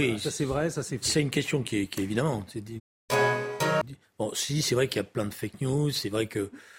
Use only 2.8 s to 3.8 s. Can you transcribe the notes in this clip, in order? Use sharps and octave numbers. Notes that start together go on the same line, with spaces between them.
B2 G#3 C#4 F#4
D#3 F#3 D#4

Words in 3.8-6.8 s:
Bon, si c'est vrai qu'il y a plein de fake news, c'est vrai que euh,